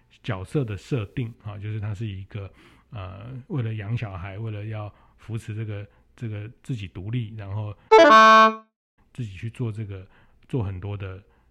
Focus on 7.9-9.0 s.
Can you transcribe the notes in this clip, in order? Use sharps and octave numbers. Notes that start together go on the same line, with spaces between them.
A4
E4
D4
A3